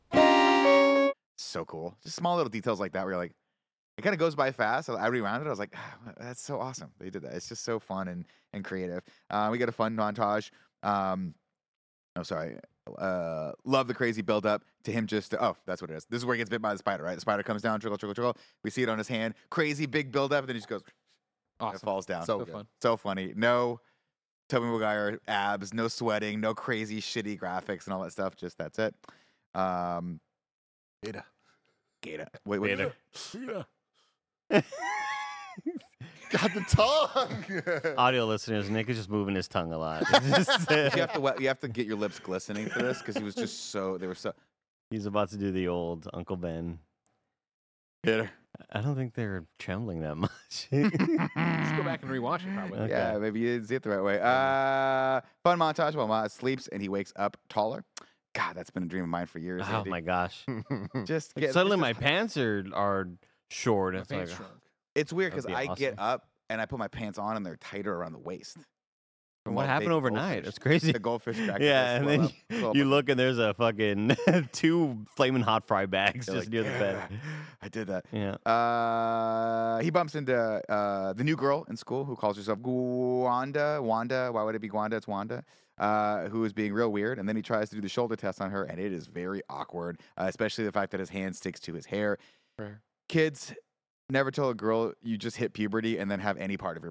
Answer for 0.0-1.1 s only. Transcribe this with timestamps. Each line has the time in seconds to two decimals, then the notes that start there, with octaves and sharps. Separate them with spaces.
0.14 C#4 D4 F4 G4 D#5 A#5
0.63 C#5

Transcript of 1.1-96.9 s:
So cool. Just small little details like that where you're like, it kind of goes by fast. I rewound it. I was like, ah, that's so awesome. They did that. It's just so fun and and creative. Uh, we got a fun montage. Um, oh, sorry. Uh, love the crazy build up to him just oh that's what it is. This is where he gets bit by the spider, right? The spider comes down, trickle, trickle, trickle. We see it on his hand. Crazy big build up, and then he just goes, awesome. it falls down. So So fun. So funny. No Tobey Maguire abs, no sweating, no crazy shitty graphics and all that stuff. Just that's it. Um, Beta. Gata. Wait, wait. Beta. Beta. Got the tongue. Audio listeners, Nick is just moving his tongue a lot. It's just, uh, You have to wet- you have to get your lips glistening for this because he was just so they were so. He's about to do the old Uncle Ben. Bitter. I don't think they're trembling that much. Let's go back and rewatch it. Probably. Okay. Yeah, maybe you didn't see it the right way. Uh, fun montage while Miles sleeps and he wakes up taller. God, that's been a dream of mine for years. oh Andy. my gosh! Just get, Suddenly, just- my pants are are short. My It's pants like, shrunk. It's weird because be I get up and I put my pants on and they're tighter around the waist. From what happened overnight? goldfish- That's crazy. The goldfish crackers. Yeah, and then up, swell you look and there's a fucking two flaming hot fry bags You're just like, near the bed. I did that. Yeah. Uh, he bumps into uh, the new girl in school who calls herself Wanda. Wanda. Why would it be Wanda? It's Wanda. Uh, who is being real weird, and then he tries to do the shoulder test on her, and it is very awkward, uh, especially the fact that his hand sticks to his hair. Fair. Kids, never tell a girl you just hit puberty and then have any part of your